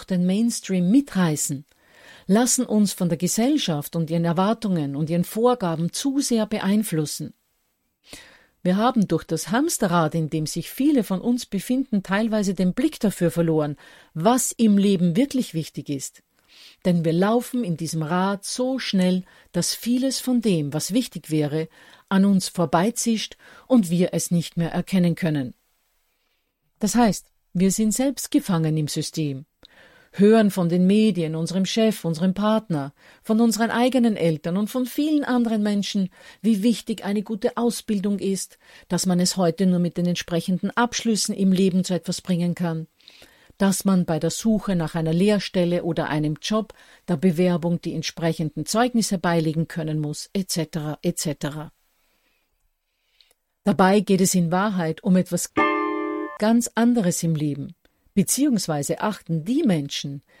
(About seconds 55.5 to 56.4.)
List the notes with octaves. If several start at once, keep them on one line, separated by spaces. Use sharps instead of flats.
D#4 F4 G#4 D5 A5 C6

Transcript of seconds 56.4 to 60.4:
ganz anderes im Leben, beziehungsweise achten die Menschen,